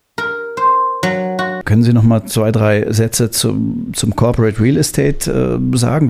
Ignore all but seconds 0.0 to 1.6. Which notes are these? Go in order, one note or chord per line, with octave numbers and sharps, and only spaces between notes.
A#4
C5
F#3
F#4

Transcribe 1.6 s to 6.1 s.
Können Sie noch mal zwei, drei Sätze zum, zum Corporate Real Estate äh, sagen?